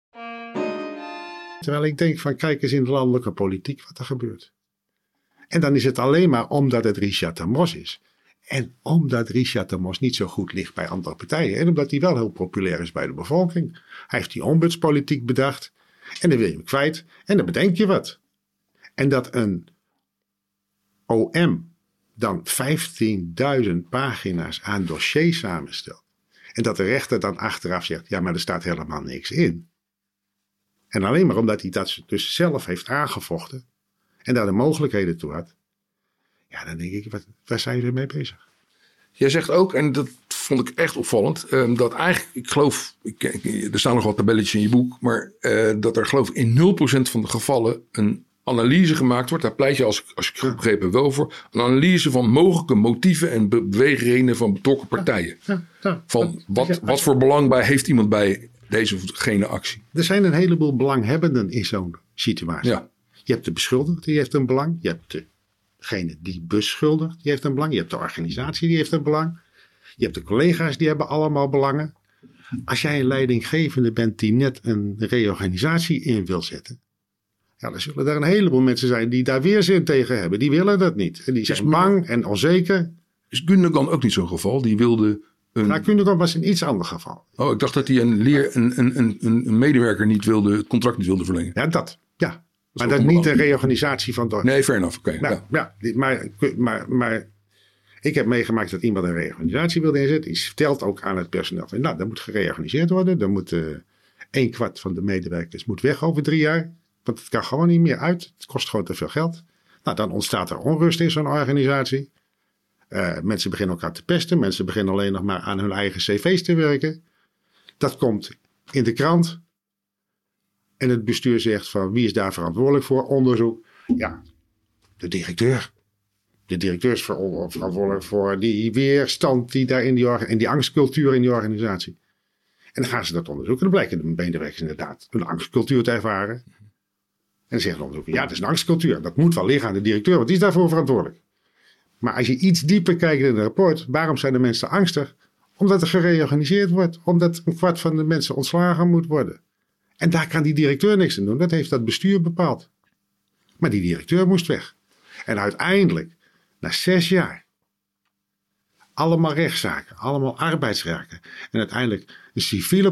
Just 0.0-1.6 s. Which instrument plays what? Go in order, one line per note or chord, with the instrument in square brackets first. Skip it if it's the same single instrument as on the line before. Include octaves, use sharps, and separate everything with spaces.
[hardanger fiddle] A#3
[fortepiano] F#3 G#3 D4 [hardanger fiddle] D#4 D#5
[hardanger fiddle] F4 A5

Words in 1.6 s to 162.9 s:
Terwijl ik denk van kijk eens in de landelijke politiek wat er gebeurt. En dan is het alleen maar omdat het Richard de Mos is. En omdat Richard de Mos niet zo goed ligt bij andere partijen. En omdat hij wel heel populair is bij de bevolking. Hij heeft die ombudspolitiek bedacht. En dan wil je hem kwijt. En dan bedenk je wat. En dat een OM dan 15.000 pagina's aan dossiers samenstelt. En dat de rechter dan achteraf zegt, ja, maar er staat helemaal niks in. En alleen maar omdat hij dat dus zelf heeft aangevochten en daar de mogelijkheden toe had. Ja, dan denk ik, wat, waar zijn jullie mee bezig? Jij zegt ook, en dat vond ik echt opvallend, eh, dat eigenlijk, ik geloof, ik, ik- er staan nog wat tabelletjes in je boek, maar eh, dat er geloof ik in 0% van de gevallen een analyse gemaakt wordt. Daar pleit je, als, ik- als ik het goed begrepen heb, wel voor. Een analyse van mogelijke motieven en be- beweegredenen van betrokken partijen. Ja, ja, Van wat, wat voor belang bij heeft iemand bij deze of gene actie? Er zijn een heleboel belanghebbenden in zo'n situatie. Ja. Je hebt de beschuldigde, die heeft een belang. Je hebt degene die beschuldigt, die heeft een belang. Je hebt de organisatie, die heeft een belang. Je hebt de collega's, die hebben allemaal belangen. Als jij een leidinggevende bent die net een reorganisatie in wil zetten. Ja, dan zullen er een heleboel mensen zijn die daar weerzin tegen hebben. Die willen dat niet. En die zijn bang en onzeker. Is Gundogan ook niet zo'n geval? Die wilde een... Nou, Kundekom was een iets ander geval. Oh, ik dacht dat hij een, leer, een, een, een, een medewerker niet wilde, het contract niet wilde verlengen. Ja, dat. Ja. Maar dat is niet een reorganisatie van Nee, fair enough. Oké. Nou, ja. maar, maar, maar ik heb meegemaakt dat iemand een reorganisatie wilde inzetten. Die vertelt ook aan het personeel. Nou, dat moet gereorganiseerd worden. Dan moet eh een kwart van de medewerkers moet weg over drie jaar. Want het kan gewoon niet meer uit. Het kost gewoon te veel geld. Nou, dan ontstaat er onrust in zo'n organisatie. Eh, mensen beginnen elkaar te pesten. Mensen beginnen alleen nog maar aan hun eigen cv's te werken. Dat komt in de krant. En het bestuur zegt van wie is daar verantwoordelijk voor? Onderzoek. Ja, de directeur. De directeur is ver- verantwoordelijk voor die weerstand die daar in die, en die angstcultuur in die organisatie. En dan gaan ze dat onderzoeken. Dan blijken de medewerkers inderdaad een angstcultuur te ervaren. En dan zeggen de ja, dat is een angstcultuur. Dat moet wel liggen aan de directeur, want die is daarvoor verantwoordelijk. Maar als je iets dieper kijkt in het rapport, waarom zijn de mensen angstig? Omdat er gereorganiseerd wordt. Omdat een kwart van de mensen ontslagen moet worden. En daar kan die directeur niks aan doen. Dat heeft dat bestuur bepaald. Maar die directeur moest weg. En uiteindelijk, na zes jaar, allemaal rechtszaken, allemaal arbeidszaken. En uiteindelijk een civiele